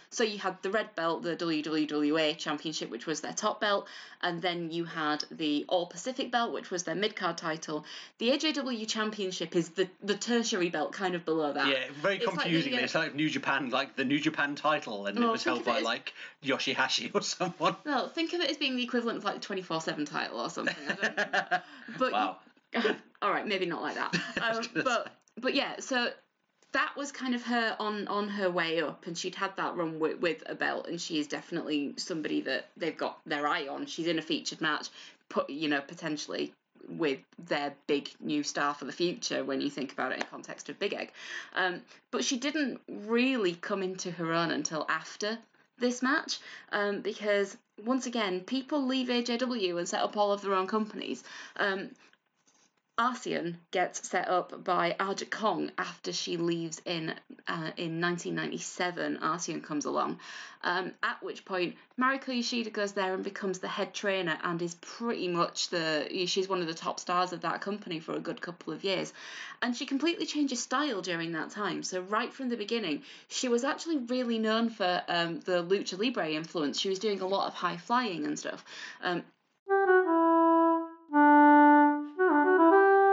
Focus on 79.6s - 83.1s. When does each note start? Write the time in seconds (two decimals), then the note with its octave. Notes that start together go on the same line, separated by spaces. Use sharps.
79.69 G4
79.87 F#4
80.05 E4
81.11 D4
82.18 F#4
82.31 D4
82.45 F#4
82.58 E4
82.71 G4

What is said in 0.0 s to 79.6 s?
So you had the red belt, the WWA Championship, which was their top belt, and then you had the All Pacific belt, which was their mid card title. The AJW Championship is the the tertiary belt, kind of below that. Yeah, very It's like confusing. uh, it's like New Japan, like the New Japan title, and it was held by as- like Yoshihashi or someone. Well, think of it as being the equivalent of like the twenty four seven title or something. I don't know. But Wow. all right, maybe not like that. Um, but but yeah, so that was kind of her on on her way up, and she'd had that run with, with a belt, and she is definitely somebody that they've got their eye on. She's in a featured match, put you know potentially with their big new star for the future when you think about it in context of Big Egg. Um, but she didn't really come into her own until after this match um, because once again people leave AJW and set up all of their own companies. Um, Arsion gets set up by Aja Kong after she leaves in uh, in 1997. Arsion comes along, um, at which point Mariko Yoshida goes there and becomes the head trainer and is pretty much the she's one of the top stars of that company for a good couple of years, and she completely changes style during that time. So right from the beginning, she was actually really known for um, the lucha libre influence. She was doing a lot of high flying and stuff. Um,